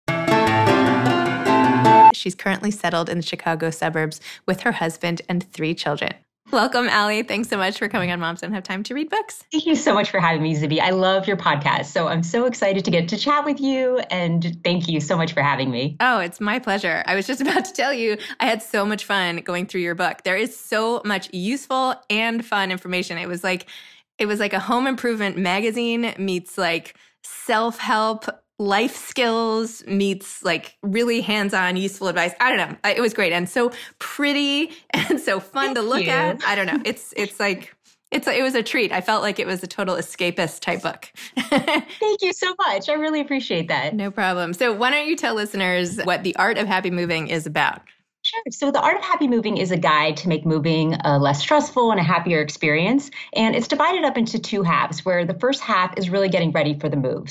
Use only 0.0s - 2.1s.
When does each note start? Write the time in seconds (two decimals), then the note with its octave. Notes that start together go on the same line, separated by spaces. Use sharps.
0.08 E3
0.28 A3 E4
0.47 A2
0.67 G3 C4 F4
0.86 B2
1.06 B3
1.10 F4
1.26 E3
1.45 A3 C4 E4 G4
1.64 B2
1.85 A3 E4 A4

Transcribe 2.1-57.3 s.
She's currently settled in the Chicago suburbs with her husband and three children. Welcome, Ali. Thanks so much for coming on Moms Don't Have Time to Read Books. Thank you so much for having me, Zibby. I love your podcast. So I'm so excited to get to chat with you. And thank you so much for having me. Oh, it's my pleasure. I was just about to tell you, I had so much fun going through your book. There is so much useful and fun information. It was like, it was like a home improvement magazine meets like self help life skills meets like really hands-on useful advice. I don't know. It was great and so pretty and so fun Thank to look you. at. I don't know. It's it's like it's it was a treat. I felt like it was a total escapist type book. Thank you so much. I really appreciate that. No problem. So why don't you tell listeners what the art of happy moving is about Sure. So, The Art of Happy Moving is a guide to make moving a less stressful and a happier experience. And it's divided up into two halves, where the first half is really getting ready for the move.